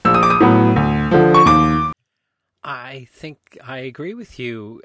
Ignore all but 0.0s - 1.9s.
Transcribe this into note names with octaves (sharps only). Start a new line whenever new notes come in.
A#1 E6
D#6
D6
D#6
A2 F#3 B3
D2
D3 F3
C#6
D#2 D6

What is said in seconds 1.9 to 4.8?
I think I agree with you.